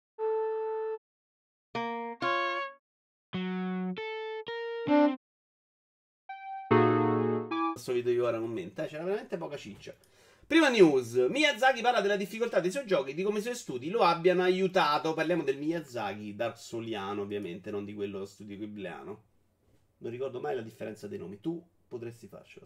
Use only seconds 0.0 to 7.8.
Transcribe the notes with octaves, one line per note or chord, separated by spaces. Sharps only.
A4
A#3
F4 C#5
F#3
A4
A#4
C4 D4
G5
A#2 A#3 D#4 F#4 G#4 A4
E4 G#5 D6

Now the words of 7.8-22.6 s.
sto video di ora commenta, eh? c'era veramente poca ciccia. Prima news, Miyazaki parla della difficoltà dei suoi giochi, di come i suoi studi lo abbiano aiutato. Parliamo del Miyazaki Dark Souliano, ovviamente, non di quello studio ghibleano. Non ricordo mai la differenza dei nomi. Tu potresti farcela.